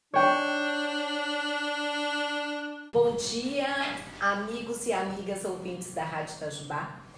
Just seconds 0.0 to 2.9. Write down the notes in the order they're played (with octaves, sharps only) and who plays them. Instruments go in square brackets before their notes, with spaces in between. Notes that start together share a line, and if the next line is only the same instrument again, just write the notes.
[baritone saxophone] D4 [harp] C#5 G5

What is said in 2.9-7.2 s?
Bom dia, amigos e amigas ouvintes da Rádio Itajubá.